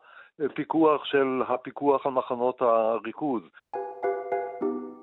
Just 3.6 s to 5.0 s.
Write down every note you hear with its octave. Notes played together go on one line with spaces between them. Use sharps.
G4 B4 F5 G#5
G4 B4 F5 G#5
G4 B4 F5 G#5
B3 D#4 G4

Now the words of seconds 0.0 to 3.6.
הפיקוח של הפיקוח על מחנות הריכוז.